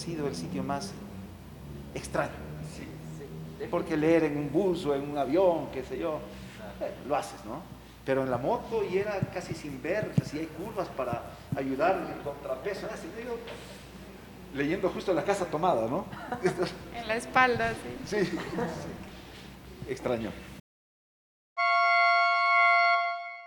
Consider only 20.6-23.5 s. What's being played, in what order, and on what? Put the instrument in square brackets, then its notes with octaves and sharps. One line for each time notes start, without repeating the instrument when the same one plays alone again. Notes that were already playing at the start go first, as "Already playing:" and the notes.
[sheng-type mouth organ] F5 C#6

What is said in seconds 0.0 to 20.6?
sido el sitio más extraño. Porque leer en un bus o en un avión, qué sé yo, eh, lo haces, ¿no? Pero en la moto y era casi sin ver si hay curvas para ayudar en el contrapeso. así, digo, leyendo justo la casa tomada, ¿no? En la espalda, sí. sí. Extraño.